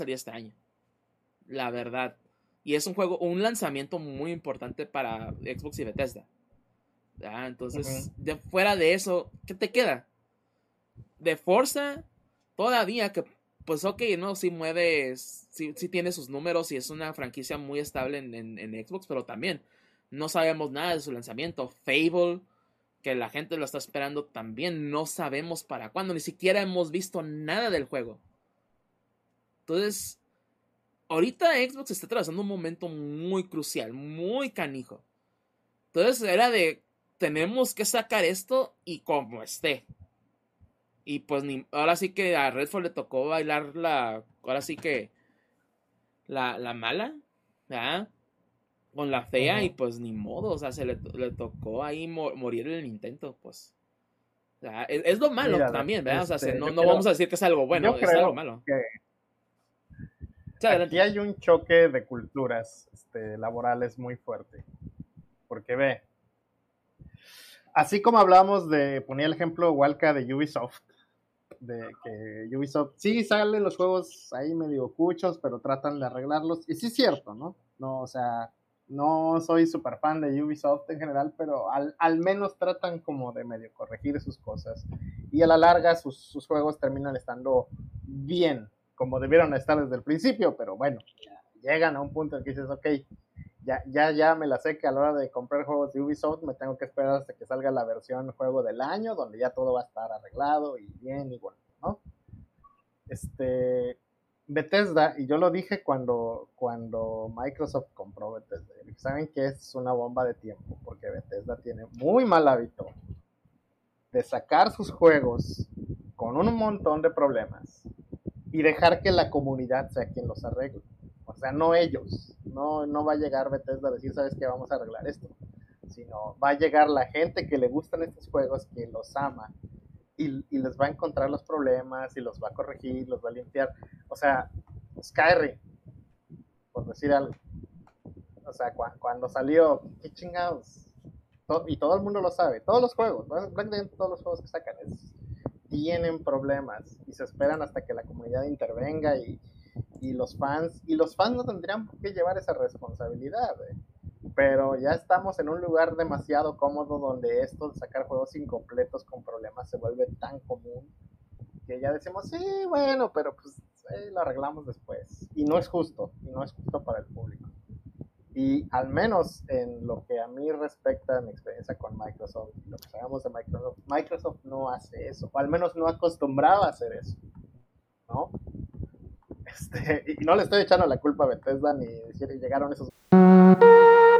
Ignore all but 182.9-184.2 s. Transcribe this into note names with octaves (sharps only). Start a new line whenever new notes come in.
F#3
A#4